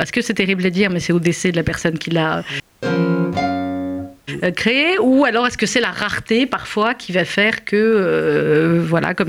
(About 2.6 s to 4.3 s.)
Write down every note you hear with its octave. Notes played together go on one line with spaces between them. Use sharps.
E3 F3 C4 C#4 A#4 C5
F#2 C#4 F5